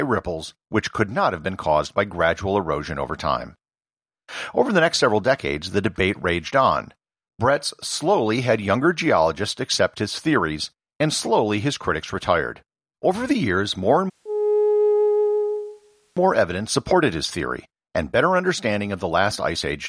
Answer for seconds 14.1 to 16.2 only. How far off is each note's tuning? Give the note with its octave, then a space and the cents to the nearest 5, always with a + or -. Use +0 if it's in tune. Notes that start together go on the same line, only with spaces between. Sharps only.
G#4 +15